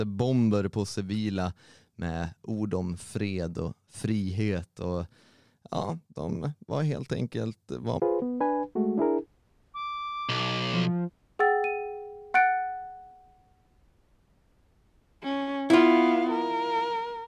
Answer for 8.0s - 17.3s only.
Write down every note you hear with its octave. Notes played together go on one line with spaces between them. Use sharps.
F4 G#4 B4 C5
B3
D4 B4 G#5
G#3 A3 F#4
D4 E4 G#4 A#4
D6
B1
F3
G#4 F#5 G5 E6 A6
D#7
F#5 F#6 A6 C#7 D7
C#4
B3 E4 F4 F5
A#4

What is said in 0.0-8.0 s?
bomber på civila med ord om fred och frihet. Och ja, De var helt enkelt vad